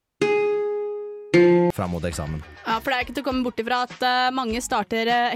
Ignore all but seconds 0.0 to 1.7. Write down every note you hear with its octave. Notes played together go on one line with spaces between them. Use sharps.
G#4
F3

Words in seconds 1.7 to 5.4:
Fram mot eksamen. Ja, for det er ikke til å komme bort ifra at uh, mange starter eh,